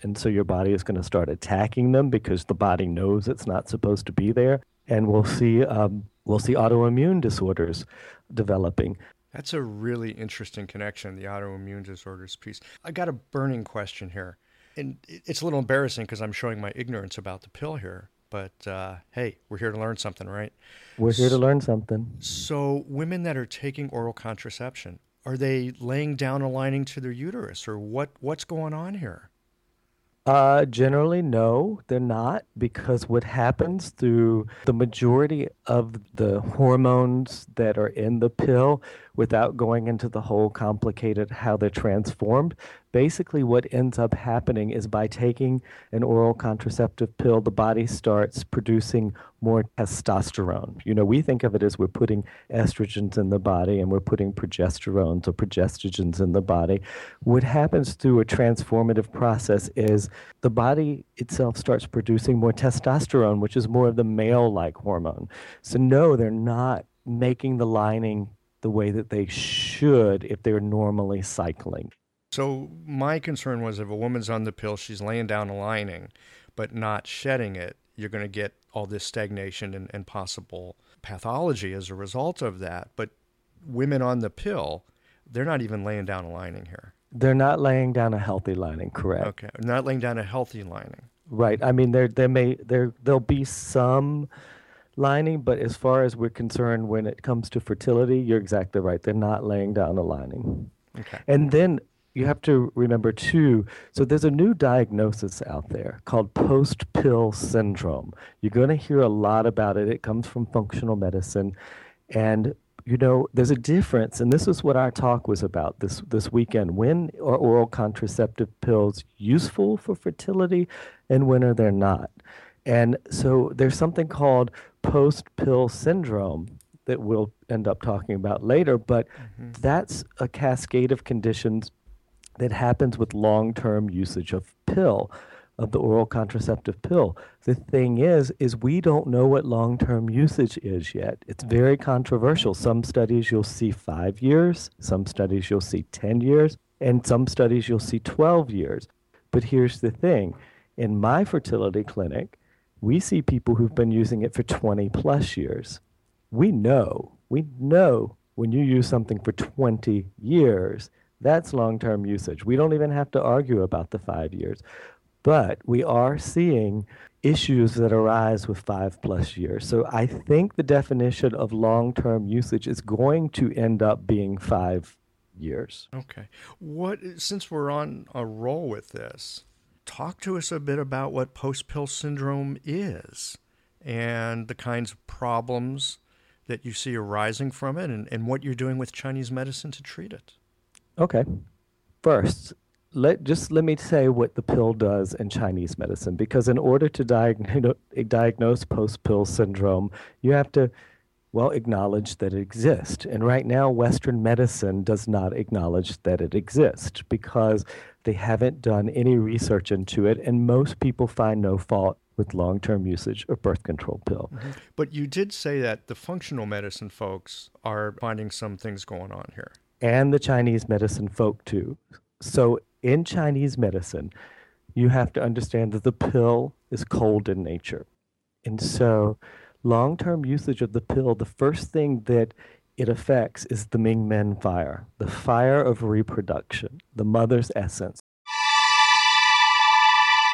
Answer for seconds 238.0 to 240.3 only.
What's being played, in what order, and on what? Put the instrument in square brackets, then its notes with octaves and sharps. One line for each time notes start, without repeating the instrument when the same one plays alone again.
[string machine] A5 B5 D6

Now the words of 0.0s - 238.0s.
And so your body is going to start attacking them because the body knows it's not supposed to be there. And we'll see, um, we'll see autoimmune disorders developing. That's a really interesting connection, the autoimmune disorders piece. I got a burning question here. And it's a little embarrassing because I'm showing my ignorance about the pill here but uh, hey, we're here to learn something, right? We're here to learn something. So, women that are taking oral contraception, are they laying down a lining to their uterus, or what? What's going on here? Uh, generally, no, they're not, because what happens through the majority of the hormones that are in the pill, without going into the whole complicated how they're transformed, basically what ends up happening is by taking an oral contraceptive pill, the body starts producing more testosterone. You know, we think of it as we're putting estrogens in the body and we're putting progesterones or progestogens in the body. What happens through a transformative process is the body itself starts producing more testosterone, which is more of the male like hormone. So, no, they're not making the lining the way that they should if they're normally cycling. So my concern was if a woman's on the pill, she's laying down a lining, but not shedding it, you're going to get all this stagnation and, and possible pathology as a result of that. But women on the pill, they're not even laying down a lining here. They're not laying down a healthy lining, correct? Okay, not laying down a healthy lining. Right. I mean, there there may there there'll be some lining, but as far as we're concerned, when it comes to fertility, you're exactly right. They're not laying down a lining. Okay. And then you have to remember too so there's a new diagnosis out there called post pill syndrome. You're going to hear a lot about it. It comes from functional medicine. And you know there's a difference and this is what our talk was about this this weekend. When are oral contraceptive pills useful for fertility and when are they not? And so there's something called post pill syndrome that we'll end up talking about later, but mm-hmm. that's a cascade of conditions that happens with long-term usage of pill of the oral contraceptive pill. The thing is is we don't know what long-term usage is yet. It's very controversial. Some studies you'll see 5 years, some studies you'll see 10 years, and some studies you'll see 12 years. But here's the thing. In my fertility clinic, we see people who've been using it for 20 plus years. We know, we know when you use something for 20 years, that's long term usage. We don't even have to argue about the five years. But we are seeing issues that arise with five plus years. So I think the definition of long term usage is going to end up being five years. Okay. What since we're on a roll with this, talk to us a bit about what post pill syndrome is and the kinds of problems that you see arising from it and, and what you're doing with Chinese medicine to treat it. Okay. First, let just let me say what the pill does in Chinese medicine because in order to diagnose, diagnose post-pill syndrome, you have to well acknowledge that it exists. And right now Western medicine does not acknowledge that it exists because they haven't done any research into it and most people find no fault with long-term usage of birth control pill. Mm-hmm. But you did say that the functional medicine folks are finding some things going on here and the Chinese medicine folk too. So in Chinese medicine, you have to understand that the pill is cold in nature. And so long term usage of the pill, the first thing that it affects is the Ming Men fire, the fire of reproduction, the mother's essence.